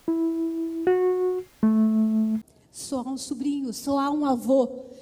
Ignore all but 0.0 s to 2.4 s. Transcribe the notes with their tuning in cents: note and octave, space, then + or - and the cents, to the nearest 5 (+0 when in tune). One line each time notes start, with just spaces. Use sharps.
E4 -5
F#4 -20
A3 -10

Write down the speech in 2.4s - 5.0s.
só há um sobrinho, só há um avô,